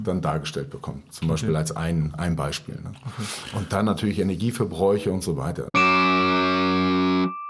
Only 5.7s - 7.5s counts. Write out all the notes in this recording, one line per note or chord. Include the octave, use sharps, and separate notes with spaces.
F#3 C#4 D6 D7 E7